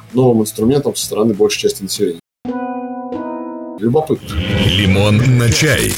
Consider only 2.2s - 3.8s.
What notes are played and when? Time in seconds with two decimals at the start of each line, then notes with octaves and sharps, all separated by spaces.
2.45 B3 C4 B4
3.12 D#4 E4 B4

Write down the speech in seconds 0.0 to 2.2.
новым инструментом со стороны большей части населения.